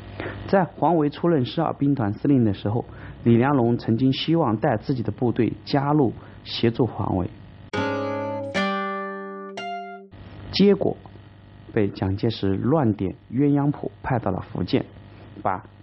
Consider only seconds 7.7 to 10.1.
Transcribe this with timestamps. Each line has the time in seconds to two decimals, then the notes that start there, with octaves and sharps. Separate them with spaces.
7.73 G#2 G#3 C#4 D4
8.55 G3 D4 D5 G5
9.57 F5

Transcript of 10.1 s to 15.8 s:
结果被蒋介石乱点鸳鸯谱，派到了福建，把